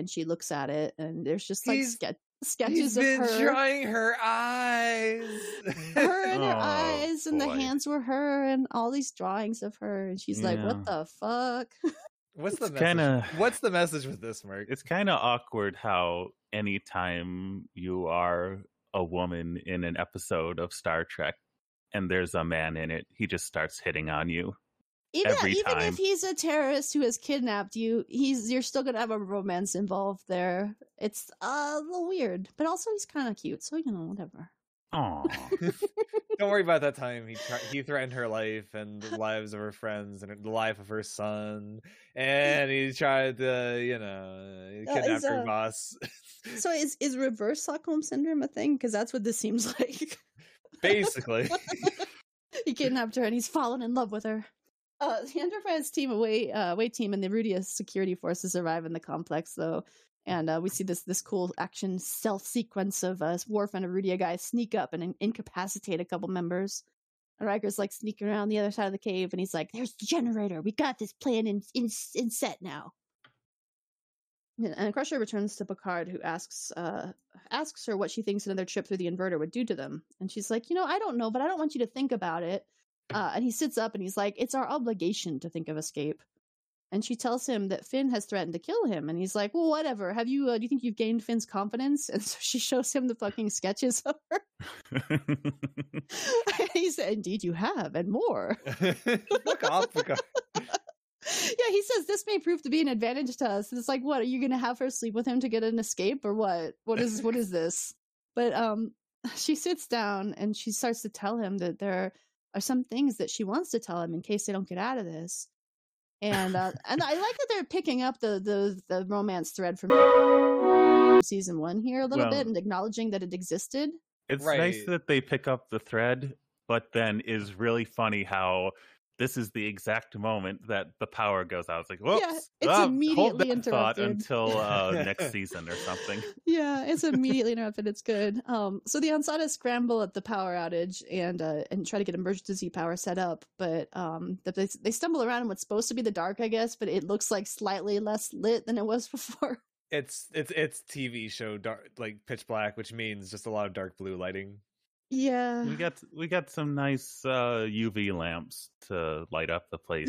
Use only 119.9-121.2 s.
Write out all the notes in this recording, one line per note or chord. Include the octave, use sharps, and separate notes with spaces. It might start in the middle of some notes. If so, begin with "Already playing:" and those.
Already playing: C#4 B4 D#5
B3 D#4 F#4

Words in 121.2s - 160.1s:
season one here a little Well- bit and acknowledging that it existed. it's Right. nice that they pick up the thread, but then is really funny how this is the exact moment that the power goes out. It's like, whoops, it's ah, hold immediately that thought interrupted. until uh, next season or something. yeah, it's immediately interrupted. It's good. Um, so the Ansata scramble at the power outage and uh, and try to get emergency power set up, but um, they they stumble around in what's supposed to be the dark, I guess, but it looks like slightly less lit than it was before. It's it's it's TV show dark like pitch black, which means just a lot of dark blue lighting. Yeah, We got we got some nice uh, UV lamps to light up the place.